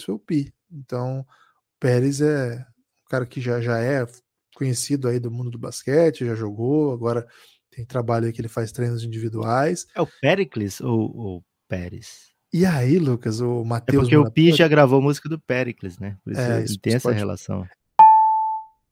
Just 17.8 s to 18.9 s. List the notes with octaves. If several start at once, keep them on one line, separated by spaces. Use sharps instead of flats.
A5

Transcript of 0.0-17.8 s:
isso foi o Pi. Então, o Pérez é um cara que já, já é conhecido aí do mundo do basquete, já jogou, agora tem trabalho aí que ele faz treinos individuais. É o Pericles ou o Pérez? E aí, Lucas, o Matheus. É porque o Pi já gravou música do Pericles, né? Por isso é, isso, tem essa pode, relação.